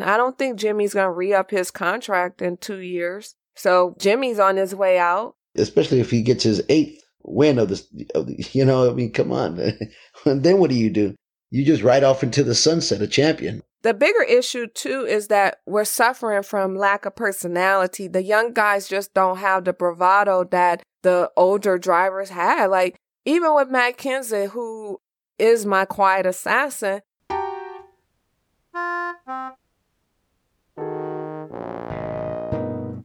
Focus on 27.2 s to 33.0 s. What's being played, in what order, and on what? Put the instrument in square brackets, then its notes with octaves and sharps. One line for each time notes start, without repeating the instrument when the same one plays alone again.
[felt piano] F#4 G4 G5 A5 A#5
[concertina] F4
C4
[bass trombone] D#3 [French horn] F#4 [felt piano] G#4 A4
[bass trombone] A#1 [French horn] F#2
[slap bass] G1 B2 [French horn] D#5
[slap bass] G2 B2 A3 [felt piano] B3 D#4 A#4